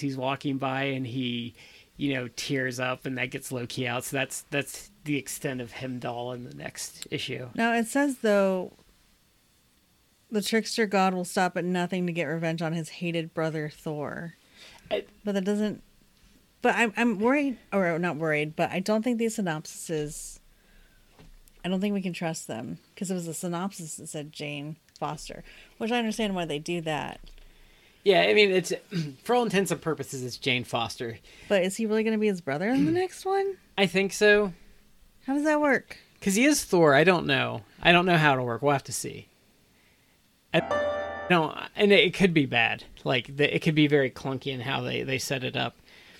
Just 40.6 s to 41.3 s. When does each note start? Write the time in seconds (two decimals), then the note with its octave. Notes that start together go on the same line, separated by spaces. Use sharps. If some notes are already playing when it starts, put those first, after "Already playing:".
Already playing: E2 E5 F5 G5
40.71 D5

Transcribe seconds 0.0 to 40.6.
he's walking by, and he, you know, tears up, and that gets Loki out. So that's that's the extent of Hemdall in the next issue. Now it says though, the trickster god will stop at nothing to get revenge on his hated brother Thor. I- but that doesn't. But I'm I'm worried, or not worried, but I don't think these synopsises. I don't think we can trust them because it was a synopsis that said Jane Foster, which I understand why they do that. Yeah, I mean, it's for all intents and purposes, it's Jane Foster. But is he really going to be his brother in the next one? I think so How does that work? because he is Thor. I don't know. I don't know how it'll work. We'll have to see. I